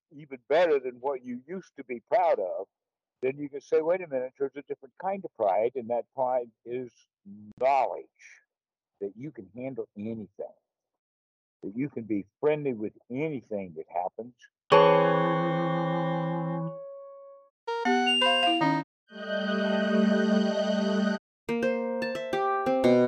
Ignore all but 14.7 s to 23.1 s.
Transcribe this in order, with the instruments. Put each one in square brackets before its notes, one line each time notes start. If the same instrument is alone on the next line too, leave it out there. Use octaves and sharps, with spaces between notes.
[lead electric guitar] E3 [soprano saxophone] C4 [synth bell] G#4 B4 A5 [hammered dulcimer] C#5
[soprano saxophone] A#4
[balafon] B3 G4 [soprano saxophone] F#5
[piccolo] F7
[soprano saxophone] C5 [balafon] F5 B5
[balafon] E4 F5
[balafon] D#3 C#4 [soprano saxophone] D#4
[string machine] G3 A3 D#5 F#6 G6
[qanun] A#3
C5
A5
E5
G4
C4
B2